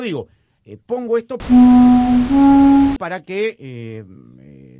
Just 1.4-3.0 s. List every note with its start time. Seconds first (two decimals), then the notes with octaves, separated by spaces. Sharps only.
1.49 B3
2.29 C#4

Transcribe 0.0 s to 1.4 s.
digo, eh, pongo esto